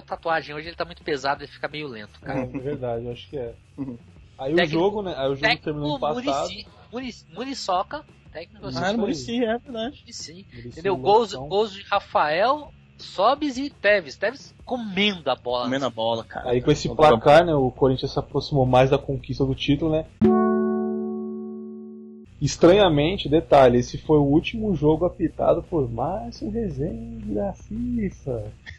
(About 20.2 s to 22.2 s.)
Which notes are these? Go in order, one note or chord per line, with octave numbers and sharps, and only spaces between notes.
A3 F#4